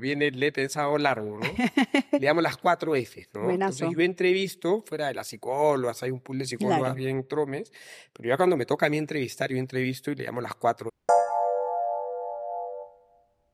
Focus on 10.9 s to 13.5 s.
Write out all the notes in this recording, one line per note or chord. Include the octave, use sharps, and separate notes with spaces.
B4 D5 F5 G#5 A5